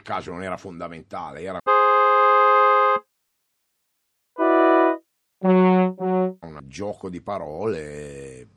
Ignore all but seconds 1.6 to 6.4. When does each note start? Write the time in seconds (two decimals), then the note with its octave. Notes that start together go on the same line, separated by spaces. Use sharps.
1.67 G#4 C5
4.39 E4 F#4 B4 D5 D#5
5.43 F#3
5.99 F#3